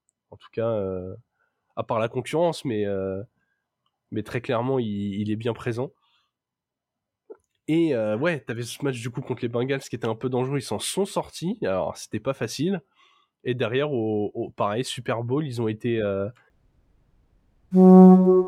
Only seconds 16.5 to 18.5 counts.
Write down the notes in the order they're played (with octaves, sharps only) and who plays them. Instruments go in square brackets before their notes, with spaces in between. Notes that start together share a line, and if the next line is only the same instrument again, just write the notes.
[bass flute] F#3
F#4